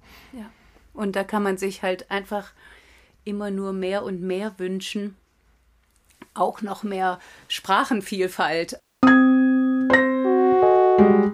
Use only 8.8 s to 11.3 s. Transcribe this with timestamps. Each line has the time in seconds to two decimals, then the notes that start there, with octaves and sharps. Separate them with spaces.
9.03 C4 D#6 G#6
9.90 C5 A#6
10.26 F#4
10.62 A4 D#5 G#5
10.98 G3 G#3